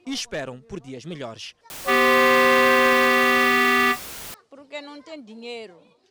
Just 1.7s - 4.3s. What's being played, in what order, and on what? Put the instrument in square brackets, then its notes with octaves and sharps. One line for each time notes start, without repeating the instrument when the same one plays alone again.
[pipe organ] B3 G4 [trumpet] C5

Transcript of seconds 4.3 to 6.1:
Porque não tem dinheiro.